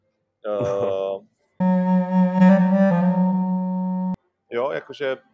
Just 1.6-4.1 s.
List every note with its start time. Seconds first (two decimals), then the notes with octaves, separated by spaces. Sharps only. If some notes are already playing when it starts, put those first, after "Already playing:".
Already playing: F#3
2.40 F#3
2.49 G3
2.59 F#3
2.71 G3
2.91 F3
3.02 F#3
3.33 F#3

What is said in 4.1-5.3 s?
jo, jakože